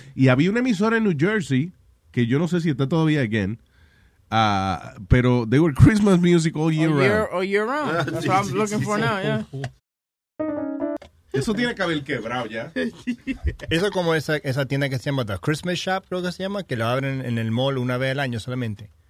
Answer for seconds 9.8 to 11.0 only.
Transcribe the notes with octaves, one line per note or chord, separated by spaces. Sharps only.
D#4
D4
C#4 D#4
D4 E4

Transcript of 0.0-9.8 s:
Y había una emisora en New Jersey, que yo no sé si está todavía again, ah, pero they were Christmas music all year All year, round. all year round. That's what I'm looking for now, yeah.